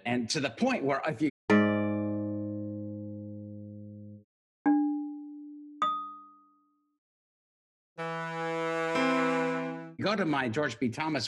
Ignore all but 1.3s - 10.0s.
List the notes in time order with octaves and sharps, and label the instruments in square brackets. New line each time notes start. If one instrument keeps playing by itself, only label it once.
[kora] G#2 D5
[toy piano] D4
D#6
[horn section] E3
[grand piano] C4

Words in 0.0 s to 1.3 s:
And to the point where if you